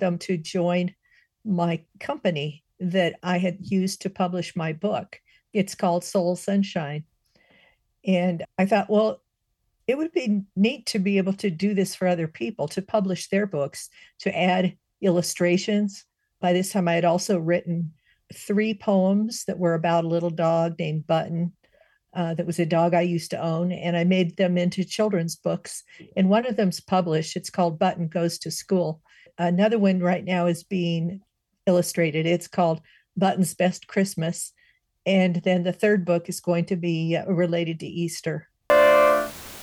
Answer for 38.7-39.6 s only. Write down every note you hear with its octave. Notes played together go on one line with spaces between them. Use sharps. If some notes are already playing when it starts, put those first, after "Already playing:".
Already playing: A3 D4 F4 C5 D5